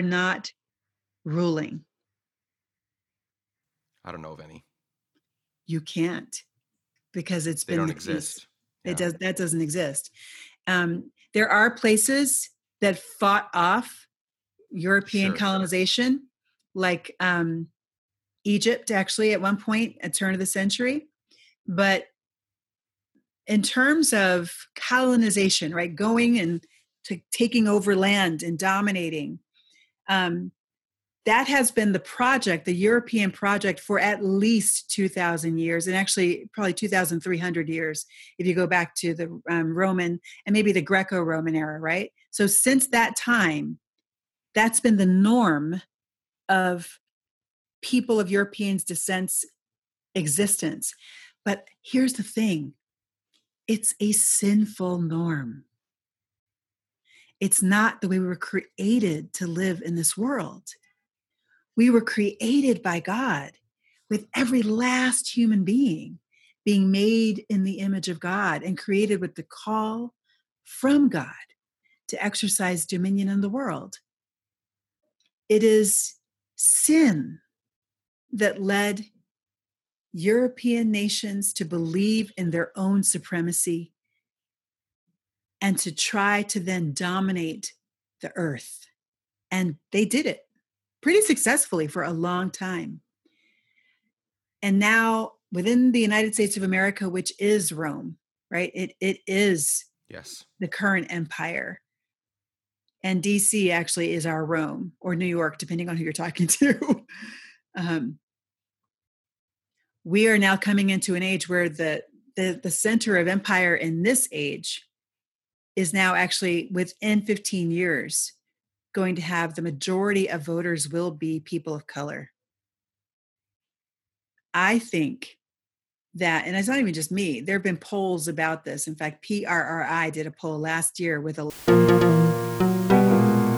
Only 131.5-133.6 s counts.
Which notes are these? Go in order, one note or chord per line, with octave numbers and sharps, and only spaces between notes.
A#2 F3 A#3
F3
F3
E3
F#3
B2 G3 B3
A#2 A#3
G#3